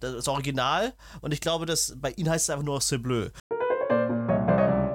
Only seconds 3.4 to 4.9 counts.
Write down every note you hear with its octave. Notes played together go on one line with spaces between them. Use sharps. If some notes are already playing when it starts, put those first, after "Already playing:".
A#4
B4
C5
C#5
A#2 C5 D5
A#2
C2 C#5 D#5
C2 C5 D5
C#5 D#5
C#2 D5 E5